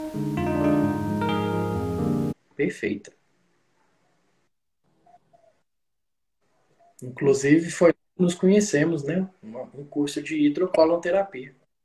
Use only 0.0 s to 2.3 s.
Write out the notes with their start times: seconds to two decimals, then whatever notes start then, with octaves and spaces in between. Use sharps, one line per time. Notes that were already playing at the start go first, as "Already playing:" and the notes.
Already playing: D#4
0.14 D3 G#3
0.37 F2 F4
0.47 D#4
0.55 D4
0.61 D3 G#3 D#4
0.83 G#2
1.06 F3 G#3
1.21 A#4
1.29 G#2 G#4
1.52 F3 G#3
1.75 F2
1.98 D3 G3 A#3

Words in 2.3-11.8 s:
Perfeita. Inclusive, foi nos conhecemos, né? Um curso de hidrocolonterapia.